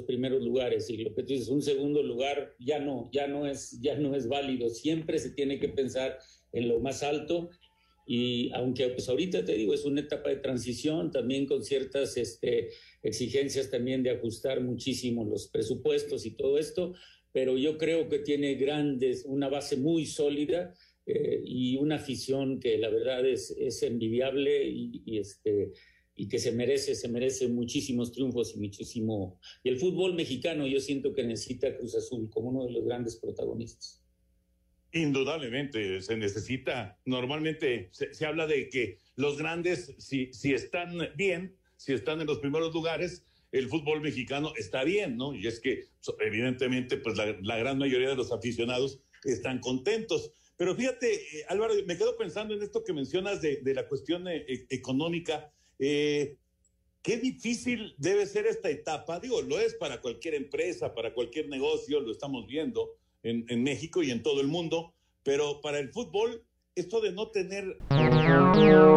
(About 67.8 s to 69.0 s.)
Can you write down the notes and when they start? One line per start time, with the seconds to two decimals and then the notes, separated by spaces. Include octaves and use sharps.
67.91 C#3
67.97 B2 D#3
68.12 D#3
68.25 C#3 E3
68.40 F#3
68.54 D#3 G#3
68.68 F#3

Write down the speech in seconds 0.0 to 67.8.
primeros lugares y lo que tú dices, un segundo lugar ya no, ya no es, ya no es válido. Siempre se tiene que pensar en lo más alto y aunque pues ahorita te digo, es una etapa de transición, también con ciertas este, exigencias también de ajustar muchísimo los presupuestos y todo esto, pero yo creo que tiene grandes, una base muy sólida eh, y una afición que la verdad es, es envidiable y, este, y que se merece, se merece muchísimos triunfos y muchísimo. Y el fútbol mexicano yo siento que necesita Cruz Azul como uno de los grandes protagonistas. Indudablemente se necesita. Normalmente se, habla de que los grandes, si, si están bien, si están en los primeros lugares, el fútbol mexicano está bien, ¿no? Y es que evidentemente pues la, gran mayoría de los aficionados están contentos. Pero fíjate, eh, Álvaro, me quedo pensando en esto que mencionas de, la cuestión eh, e, económica. Eh, qué difícil debe ser esta etapa. Digo, lo es para cualquier empresa, para cualquier negocio, lo estamos viendo en, en México y en todo el mundo, pero para el fútbol, esto de no tener